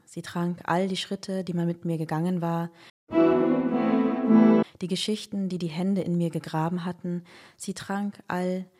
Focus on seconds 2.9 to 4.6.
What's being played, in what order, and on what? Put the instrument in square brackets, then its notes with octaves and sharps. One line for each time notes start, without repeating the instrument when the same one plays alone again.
[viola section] E3 B3 D4 F#4 [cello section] E4
[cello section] C4
[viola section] A3 C4 E4 [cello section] B3
[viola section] E3 G3 B3 E4 A4 [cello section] A3